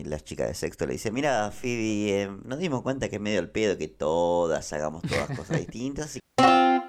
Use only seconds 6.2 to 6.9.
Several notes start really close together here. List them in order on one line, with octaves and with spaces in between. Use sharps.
C4 F#4 F4